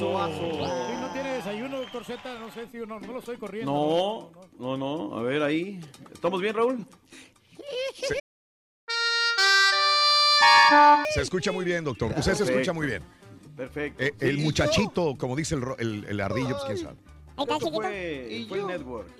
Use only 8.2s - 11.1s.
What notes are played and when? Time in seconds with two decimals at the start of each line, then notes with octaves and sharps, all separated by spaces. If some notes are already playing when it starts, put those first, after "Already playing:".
8.89 A#4
9.38 G4
9.72 D5
10.42 G#5 A#5 C#6
10.71 D4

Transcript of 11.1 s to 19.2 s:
se escucha muy bien, doctor. Usted se escucha muy bien. Perfecto. Eh, el muchachito, como dice el, el- el ardillo, pues quién sabe. Ahí está, chiquito. fue, fue el network.